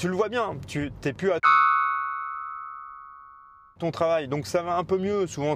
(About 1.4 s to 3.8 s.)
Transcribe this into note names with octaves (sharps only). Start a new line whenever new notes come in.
C#6 D#6 E6 F#6 C#7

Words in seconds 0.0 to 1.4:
tu le vois bien, tu n'es plus à